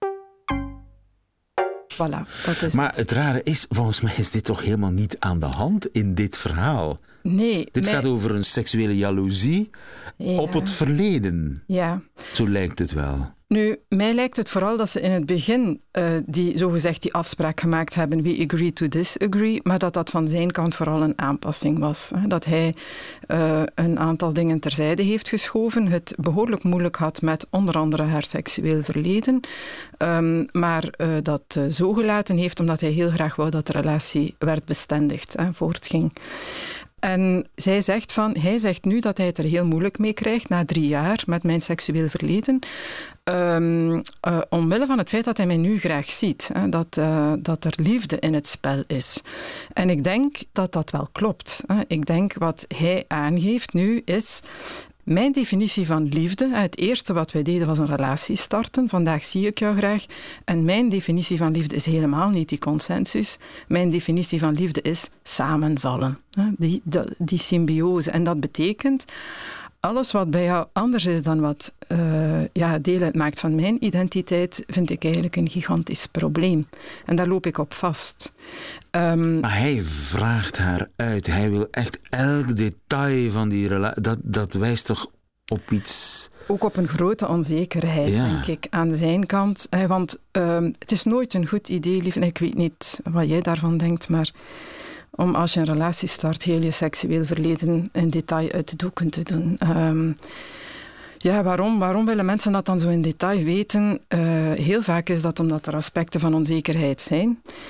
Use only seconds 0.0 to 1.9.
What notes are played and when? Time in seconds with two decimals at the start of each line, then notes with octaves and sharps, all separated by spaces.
0.02 G4
0.48 G1 C#4 G5 C6
1.58 F#4 G4 A#4 C#5 D5 F5